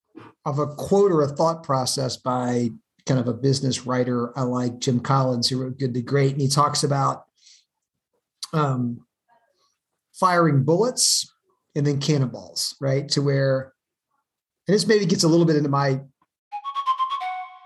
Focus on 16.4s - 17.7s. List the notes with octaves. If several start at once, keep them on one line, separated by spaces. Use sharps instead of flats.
G#5
C#6
C#6
C6
C6
C#6
F#5